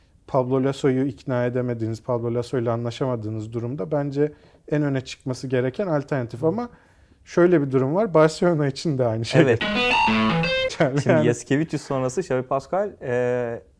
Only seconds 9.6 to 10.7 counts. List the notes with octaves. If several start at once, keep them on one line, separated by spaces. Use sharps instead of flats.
G#3
B3
A5 A#5
A2
E3
C5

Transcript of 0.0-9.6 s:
Pablo Lasso'yu ikna edemediğiniz, Pablo Lasso ile anlaşamadığınız durumda bence en öne çıkması gereken alternatif ama şöyle bir durum var. Barcelona için de aynı şey evet.